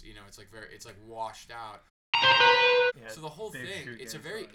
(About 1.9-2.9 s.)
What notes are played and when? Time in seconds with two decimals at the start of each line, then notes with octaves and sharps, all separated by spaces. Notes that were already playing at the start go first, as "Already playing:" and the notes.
2.15 A#5
2.23 C5
2.32 A#5
2.40 B4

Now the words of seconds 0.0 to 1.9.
You know, it's like very, it's like washed out.